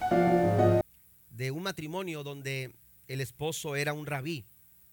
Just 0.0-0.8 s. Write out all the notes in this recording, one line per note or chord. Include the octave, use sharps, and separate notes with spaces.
F#5
F3 D5 F5
F3
G#2
F3 D#5 F#5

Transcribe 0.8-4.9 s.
de un matrimonio donde el esposo era un rabí